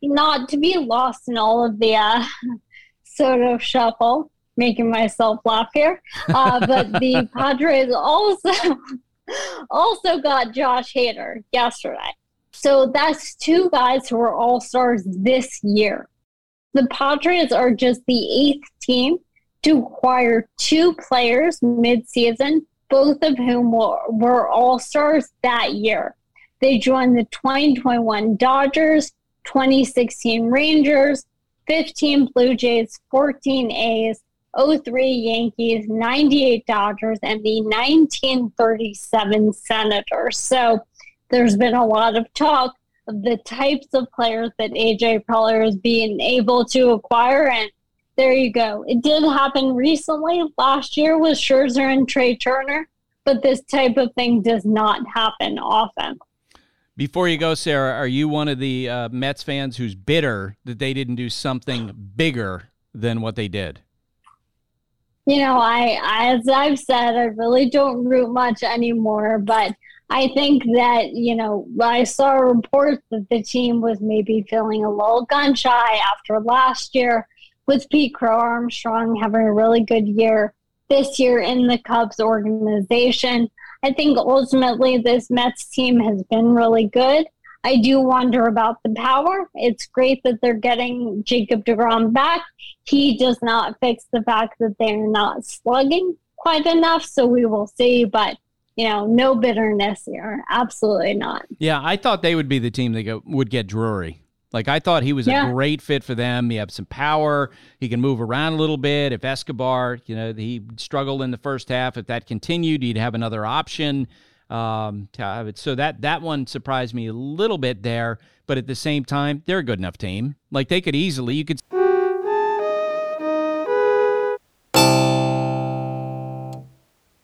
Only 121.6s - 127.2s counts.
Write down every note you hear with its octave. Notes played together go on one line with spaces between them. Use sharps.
F#4 G4
G#4 A5
D#5
D#4 D#5
G#4 B4
C2 A5 D6